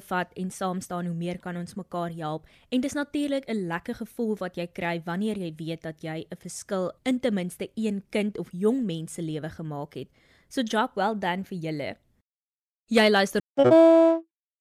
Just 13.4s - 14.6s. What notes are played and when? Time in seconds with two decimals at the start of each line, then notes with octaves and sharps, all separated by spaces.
13.58 C#4
13.64 B2
13.70 E4